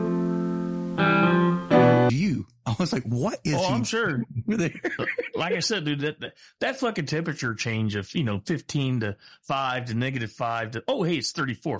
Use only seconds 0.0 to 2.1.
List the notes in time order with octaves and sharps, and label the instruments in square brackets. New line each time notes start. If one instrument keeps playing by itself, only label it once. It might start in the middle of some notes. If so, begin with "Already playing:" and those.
Already playing: [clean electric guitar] F3 A3 [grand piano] C4 A4
[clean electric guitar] E3 G3
F3
[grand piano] B2 B3 D4 [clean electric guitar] E3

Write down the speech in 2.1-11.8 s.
you. I was like, what is Oh, I'm sure. like I said, dude, that, that that fucking temperature change of you know 15 to five to negative five to oh hey it's 34.